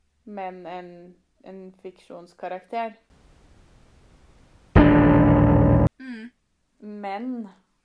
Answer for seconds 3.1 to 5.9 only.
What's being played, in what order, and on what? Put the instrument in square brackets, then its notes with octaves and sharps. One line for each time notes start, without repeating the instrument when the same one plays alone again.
[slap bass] D#1 A1 C#4 D4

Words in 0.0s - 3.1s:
men en, en fiksjonskarakter.